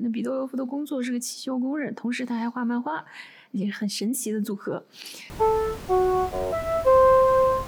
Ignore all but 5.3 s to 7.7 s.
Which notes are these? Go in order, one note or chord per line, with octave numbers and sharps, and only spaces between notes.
A4
F#4
F#2
E5
C5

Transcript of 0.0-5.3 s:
那彼得罗夫的工作是个汽修工人，同时他还画漫画，也很神奇的组合。